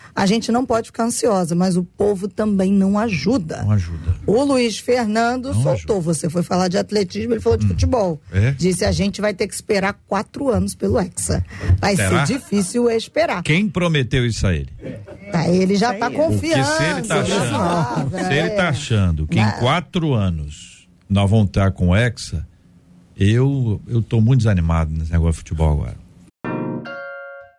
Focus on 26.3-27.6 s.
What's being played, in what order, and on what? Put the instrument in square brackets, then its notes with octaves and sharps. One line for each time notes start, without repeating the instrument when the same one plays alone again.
[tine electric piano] B2 D3 F3 G3 A#3 D#4
C#5 F5 F6 G6